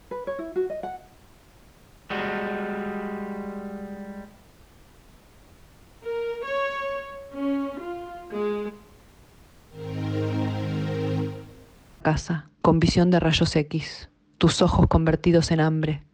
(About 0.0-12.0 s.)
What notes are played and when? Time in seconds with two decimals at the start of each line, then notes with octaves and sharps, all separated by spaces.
0.11 B4
0.27 C#5
0.39 E4
0.56 F#4
0.70 D#5
0.83 F#5
2.10 G3 G#3 F#4
6.04 A#4
6.44 C#5
7.34 C#4
7.81 F4
8.32 G#3
9.68 G#2 D#3 C4 A#4